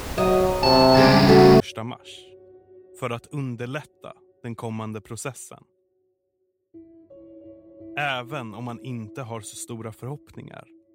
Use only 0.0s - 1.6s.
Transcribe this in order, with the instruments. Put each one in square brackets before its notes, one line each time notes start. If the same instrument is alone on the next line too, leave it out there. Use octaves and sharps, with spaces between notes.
[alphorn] F#3 [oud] D#5
[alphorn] C3 [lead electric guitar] A5
[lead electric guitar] C#3 G3 [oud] G#3 D4
[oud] A3 [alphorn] F#4